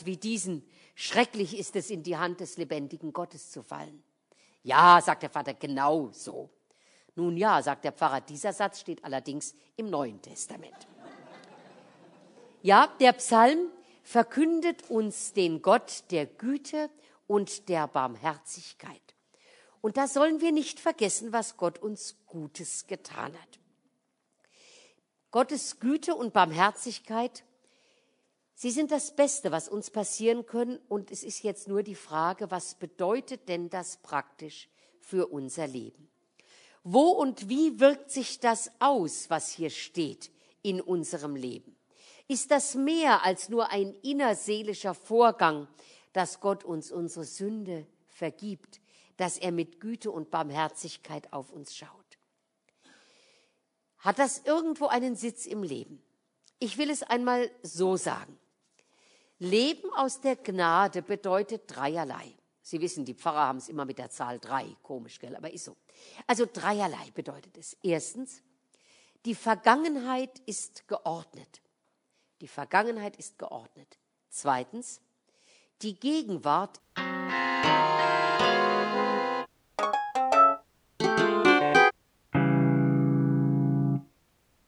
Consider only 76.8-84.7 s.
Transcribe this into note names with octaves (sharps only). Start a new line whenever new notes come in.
F#3 C4
B3 C4 F4 G#4 A#5
D#3 F#3
D#4 E4 F5 B5 G6
G#3 B3 F#4 B4 C#5 F5
C4 B4
G#3 C#6
G#5
C4
C#3 A4 E5
A3 G4
G#3 A3 F4
D4 F#4 C5
D3
G#4 B4 G5
C#3 E3 G3